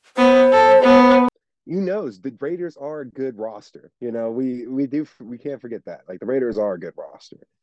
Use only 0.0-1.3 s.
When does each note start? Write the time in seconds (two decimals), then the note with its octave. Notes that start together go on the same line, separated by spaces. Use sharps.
0.17 B3 C5
0.52 A4
0.82 B3